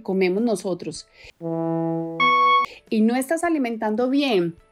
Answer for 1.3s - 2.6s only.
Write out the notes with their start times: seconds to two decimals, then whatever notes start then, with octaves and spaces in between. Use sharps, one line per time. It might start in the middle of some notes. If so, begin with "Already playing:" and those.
1.42 E3
2.20 B3 C#6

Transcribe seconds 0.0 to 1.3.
comemos nosotros,